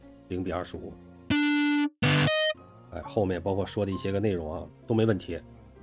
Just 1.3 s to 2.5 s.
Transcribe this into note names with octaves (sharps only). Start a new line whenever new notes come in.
D4
D3 B3
D#5